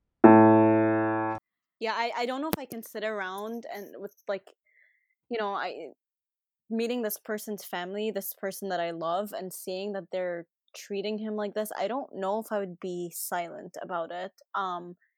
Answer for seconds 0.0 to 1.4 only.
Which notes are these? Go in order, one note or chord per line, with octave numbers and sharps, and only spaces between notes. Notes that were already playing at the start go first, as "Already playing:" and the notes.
A2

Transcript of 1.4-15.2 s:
Yeah, I I don't know if I can sit around and with like, you know, I meeting this person's family, this person that I love, and seeing that they're treating him like this. I don't know if I would be silent about it. Um,